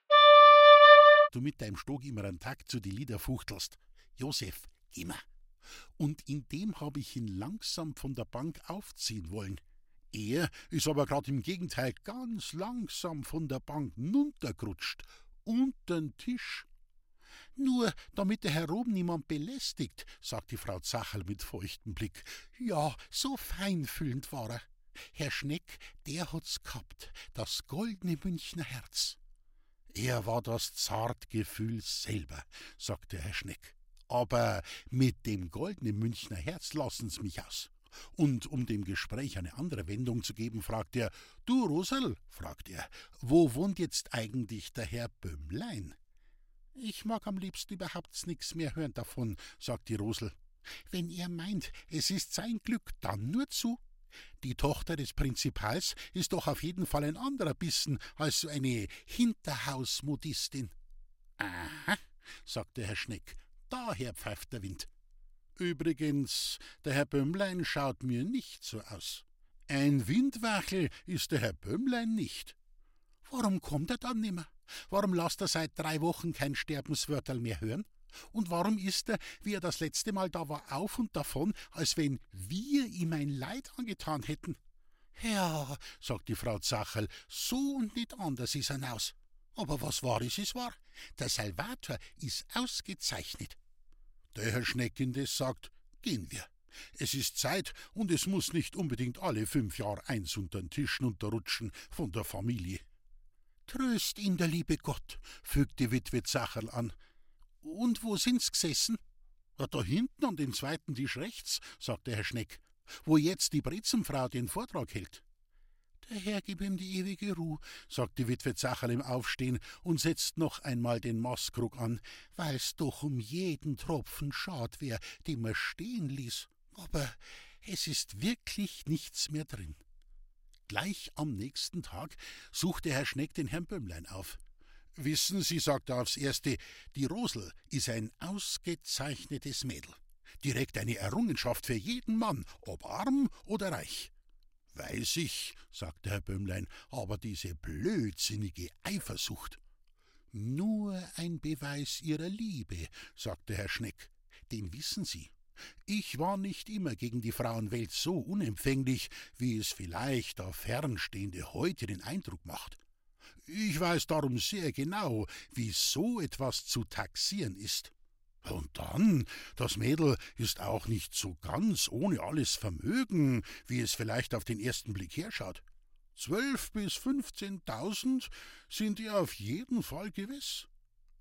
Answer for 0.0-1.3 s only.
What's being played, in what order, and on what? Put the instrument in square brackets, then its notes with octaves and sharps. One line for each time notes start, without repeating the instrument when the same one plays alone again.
[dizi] D5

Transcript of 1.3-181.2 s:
du mit deinem Stock immer einen Tag zu die Lieder fuchtelst. Josef, immer. Und in dem hab ich ihn langsam von der Bank aufziehen wollen. Er ist aber grad im Gegenteil ganz langsam von der Bank nuntergerutscht, untern Tisch. Nur damit der Herr oben niemand belästigt, sagt die Frau Zacherl mit feuchtem Blick. Ja, so feinfühlend war er. Herr Schneck, der hat's gehabt, das goldene Münchner Herz. Er war das Zartgefühl selber, sagte Herr Schneck. Aber mit dem goldenen Münchner Herz lassen's mich aus. Und um dem Gespräch eine andere Wendung zu geben, fragt er: Du, Rosal, fragt er, wo wohnt jetzt eigentlich der Herr Bömmlein? Ich mag am liebsten überhaupt nix mehr hören davon, sagt die Rosel. Wenn er meint, es ist sein Glück, dann nur zu. Die Tochter des Prinzipals ist doch auf jeden Fall ein anderer Bissen als so eine Hinterhausmodistin. Aha, sagte Herr Schneck, daher pfeift der Wind. Übrigens, der Herr Bömmlein schaut mir nicht so aus. Ein Windwachel ist der Herr Bömmlein nicht. Warum kommt er dann nimmer? Warum lasst er seit drei Wochen kein Sterbenswörterl mehr hören? Und warum ist er, wie er das letzte Mal da war, auf und davon, als wenn wir ihm ein Leid angetan hätten? Ja, sagt die Frau Zacherl, so und nicht anders ist er aus. Aber was wahr ist, ist wahr. Der Salvator ist ausgezeichnet. Der Herr Schneck indes sagt, gehen wir. Es ist Zeit und es muss nicht unbedingt alle fünf Jahre eins unter den Tisch runterrutschen von der Familie. Tröst ihn der liebe Gott, fügt die Witwe Zacherl an. Und wo sind's gesessen? Da hinten an dem zweiten Tisch rechts, sagte Herr Schneck, wo jetzt die Brezenfrau den Vortrag hält. Herr gib ihm die ewige Ruh, sagt die Witwe Zacherl im Aufstehen und setzt noch einmal den Maßkrug an, weil's doch um jeden Tropfen schad wär, den man stehen ließ. Aber es ist wirklich nichts mehr drin. Gleich am nächsten Tag suchte Herr Schneck den Herrn Bömmlein auf. Wissen Sie, sagt er aufs Erste, die Rosel ist ein ausgezeichnetes Mädel. Direkt eine Errungenschaft für jeden Mann, ob arm oder reich. Weiß ich, sagte Herr Bömmlein, aber diese blödsinnige Eifersucht. Nur ein Beweis ihrer Liebe, sagte Herr Schneck. Den wissen Sie. Ich war nicht immer gegen die Frauenwelt so unempfänglich, wie es vielleicht auf Fernstehende heute den Eindruck macht. Ich weiß darum sehr genau, wie so etwas zu taxieren ist. Und dann, das Mädel ist auch nicht so ganz ohne alles Vermögen, wie es vielleicht auf den ersten Blick herschaut. Zwölf bis fünfzehntausend sind ihr auf jeden Fall gewiss.